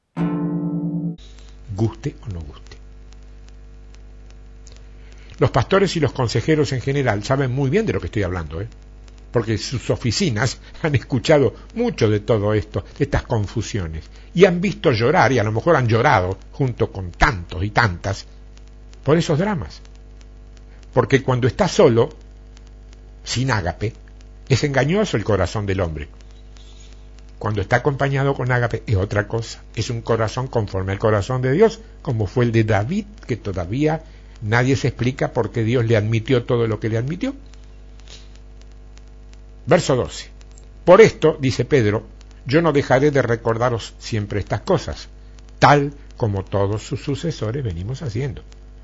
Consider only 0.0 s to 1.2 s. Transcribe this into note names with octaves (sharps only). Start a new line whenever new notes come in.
E2 D3 F3 A3